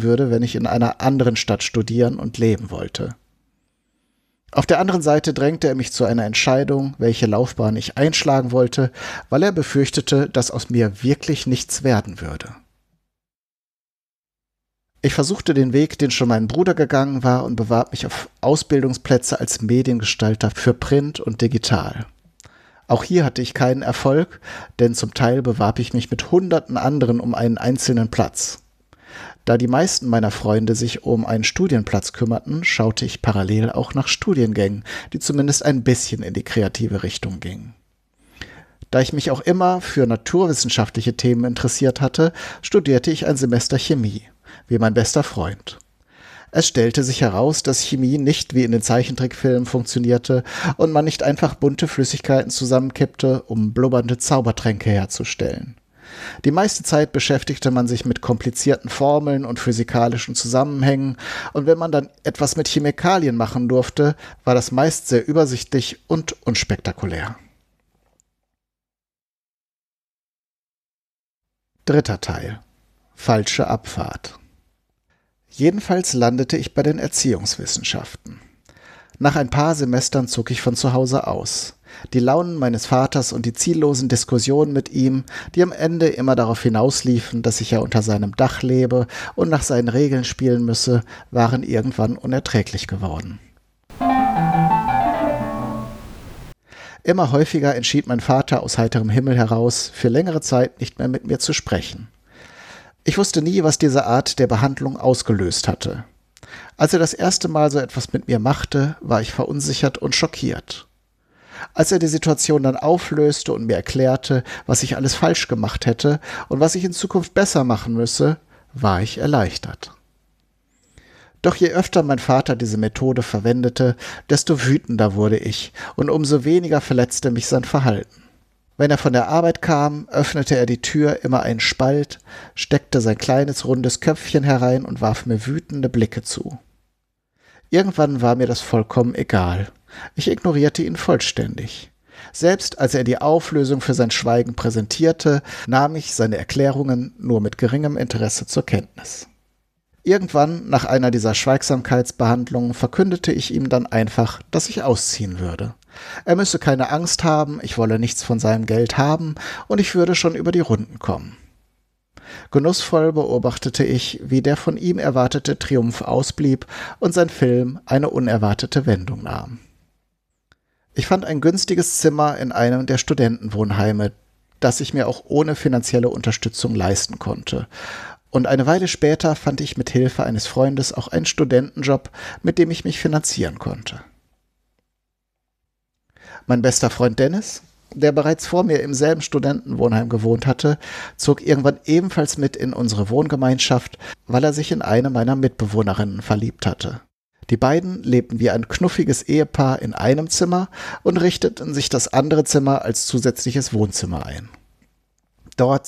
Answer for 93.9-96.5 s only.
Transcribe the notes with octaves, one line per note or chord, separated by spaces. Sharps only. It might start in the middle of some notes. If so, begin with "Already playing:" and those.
C4 F5
G5
A3
E3 G5
E3 G5
A3 A5
B2 G5
F5
D4
E5
D4 D5
A3
B2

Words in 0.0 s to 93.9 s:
würde, wenn ich in einer anderen Stadt studieren und leben wollte. Auf der anderen Seite drängte er mich zu einer Entscheidung, welche Laufbahn ich einschlagen wollte, weil er befürchtete, dass aus mir wirklich nichts werden würde. Ich versuchte den Weg, den schon mein Bruder gegangen war, und bewarb mich auf Ausbildungsplätze als Mediengestalter für Print und Digital. Auch hier hatte ich keinen Erfolg, denn zum Teil bewarb ich mich mit hunderten anderen um einen einzelnen Platz. Da die meisten meiner Freunde sich um einen Studienplatz kümmerten, schaute ich parallel auch nach Studiengängen, die zumindest ein bisschen in die kreative Richtung gingen. Da ich mich auch immer für naturwissenschaftliche Themen interessiert hatte, studierte ich ein Semester Chemie, wie mein bester Freund. Es stellte sich heraus, dass Chemie nicht wie in den Zeichentrickfilmen funktionierte und man nicht einfach bunte Flüssigkeiten zusammenkippte, um blubbernde Zaubertränke herzustellen. Die meiste Zeit beschäftigte man sich mit komplizierten Formeln und physikalischen Zusammenhängen, und wenn man dann etwas mit Chemikalien machen durfte, war das meist sehr übersichtlich und unspektakulär. Dritter Teil. Falsche Abfahrt. Jedenfalls landete ich bei den Erziehungswissenschaften. Nach ein paar Semestern zog ich von zu Hause aus. Die Launen meines Vaters und die ziellosen Diskussionen mit ihm, die am Ende immer darauf hinausliefen, dass ich ja unter seinem Dach lebe und nach seinen Regeln spielen müsse, waren irgendwann unerträglich geworden.